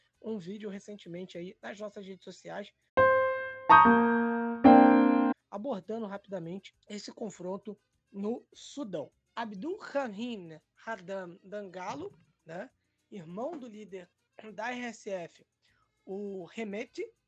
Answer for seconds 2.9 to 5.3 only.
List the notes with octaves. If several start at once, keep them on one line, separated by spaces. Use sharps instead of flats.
C5
A5 A#5 C#6 D#6 G6
A#3
A#3 C4 D4 G5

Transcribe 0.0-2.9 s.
um vídeo recentemente aí nas nossas redes sociais,